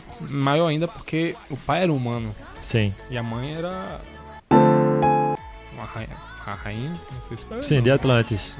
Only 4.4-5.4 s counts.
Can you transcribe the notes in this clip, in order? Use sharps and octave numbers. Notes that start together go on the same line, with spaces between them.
D3 F3 A3 C4 A5
G#5